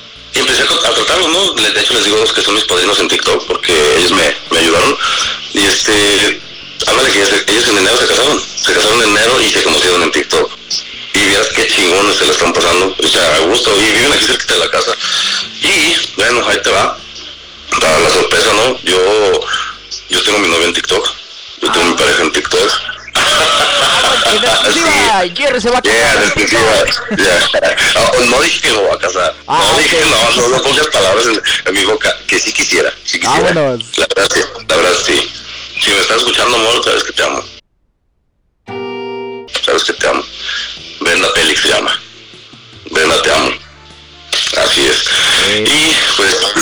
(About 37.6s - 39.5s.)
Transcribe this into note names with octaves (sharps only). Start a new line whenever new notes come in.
A#2 B3 G4 A#4